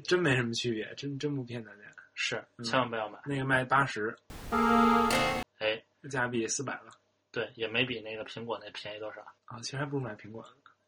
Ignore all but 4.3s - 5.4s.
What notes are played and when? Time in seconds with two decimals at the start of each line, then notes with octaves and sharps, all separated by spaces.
4.52 A#3 G#4 A4 F5
5.10 D#3 C4 F#4